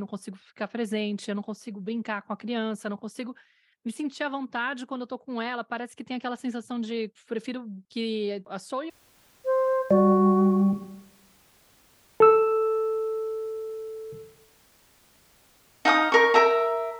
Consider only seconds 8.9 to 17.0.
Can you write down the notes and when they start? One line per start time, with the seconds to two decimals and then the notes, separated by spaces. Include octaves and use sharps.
9.45 C5
9.91 G3 F#4
12.20 A4 E6
15.85 D#4 F5 G5 D#6
16.12 A#4 C#6
16.34 A#4 E5 A#5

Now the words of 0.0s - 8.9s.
não consigo ficar presente, eu não consigo brincar com a criança, não consigo me sentir à vontade quando eu tô com ela. Parece que tem aquela sensação de prefiro que assoie